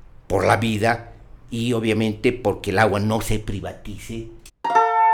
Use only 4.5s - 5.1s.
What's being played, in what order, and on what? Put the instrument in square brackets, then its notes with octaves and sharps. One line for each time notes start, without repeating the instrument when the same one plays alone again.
[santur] A#5
F5
A4